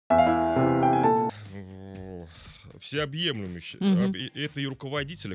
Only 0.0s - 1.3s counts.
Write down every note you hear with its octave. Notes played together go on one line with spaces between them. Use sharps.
E2 E5
F5
E4 E5
C3 E3
G5
G#5
A#2 A4 A5